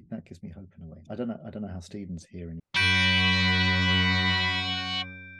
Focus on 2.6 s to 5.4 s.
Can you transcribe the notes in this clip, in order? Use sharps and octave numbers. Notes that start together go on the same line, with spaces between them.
F#2 F#4 B5 G6 D7